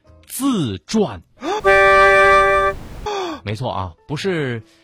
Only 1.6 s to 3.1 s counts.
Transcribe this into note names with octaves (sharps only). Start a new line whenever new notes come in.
G4 D5 D6